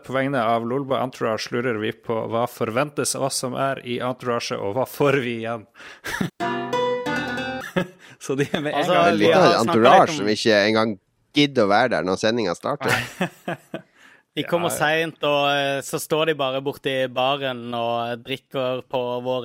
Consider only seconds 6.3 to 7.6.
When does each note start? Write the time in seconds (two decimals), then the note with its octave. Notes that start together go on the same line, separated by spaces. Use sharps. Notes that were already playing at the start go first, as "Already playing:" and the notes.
6.40 C3 G3 B3 F4
6.73 B4
7.06 E2 B2 B3 D4
7.16 C4
7.28 B3
7.37 C4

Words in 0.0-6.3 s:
På vegne av Lolba Entourage lurer vi på hva forventes av oss som er i Entourage, og hva får vi igjen?